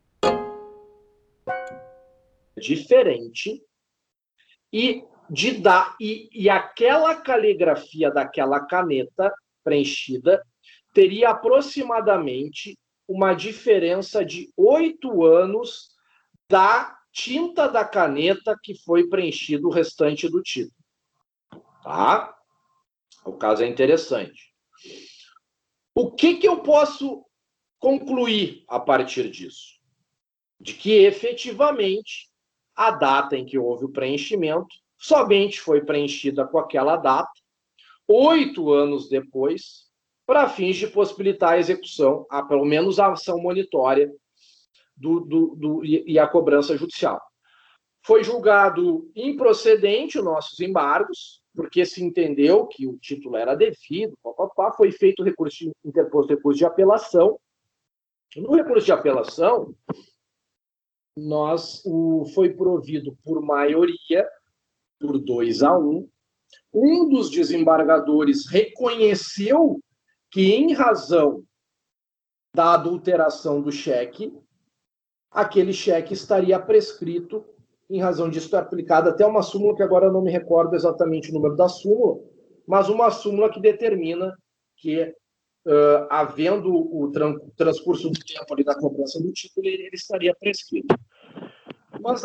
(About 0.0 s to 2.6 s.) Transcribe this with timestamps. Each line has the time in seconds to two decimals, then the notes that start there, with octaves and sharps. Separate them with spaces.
0.23 B2 F3 A#3 G#4 C6
1.47 C5 F#5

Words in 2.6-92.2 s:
diferente e de dar e, e aquela caligrafia daquela caneta preenchida teria aproximadamente uma diferença de oito anos da tinta da caneta que foi preenchido o restante do título. Tá? O caso é interessante. O que, que eu posso concluir a partir disso? De que efetivamente a data em que houve o preenchimento somente foi preenchida com aquela data, oito anos depois, para fins de possibilitar a execução, a, pelo menos a ação monitória do, do, do, e a cobrança judicial. Foi julgado improcedente os nossos embargos, porque se entendeu que o título era devido, papapá, foi feito recurso, interposto recurso de apelação. No recurso de apelação, nós o, foi provido por maioria, por 2 a 1. Um. um dos desembargadores reconheceu que, em razão da adulteração do cheque, aquele cheque estaria prescrito em razão disso, é aplicada até uma súmula que agora eu não me recordo exatamente o número da súmula, mas uma súmula que determina que, uh, havendo o tran transcurso do tempo ali da cobrança do título, ele, ele, estaria prescrito. Mas